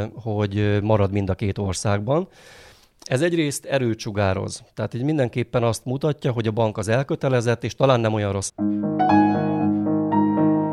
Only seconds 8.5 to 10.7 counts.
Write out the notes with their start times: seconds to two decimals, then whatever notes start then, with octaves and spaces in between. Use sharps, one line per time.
8.58 G#2
8.83 D#3
8.99 F#5
9.09 G#2 G#5
9.34 D#3
9.60 G#2
9.86 D#3
10.11 G#2 A#5
10.37 D#3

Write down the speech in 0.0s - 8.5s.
hogy marad mind a két országban. Ez egyrészt erőt sugároz. Tehát így mindenképpen azt mutatja, hogy a bank az elkötelezett, és talán nem olyan rossz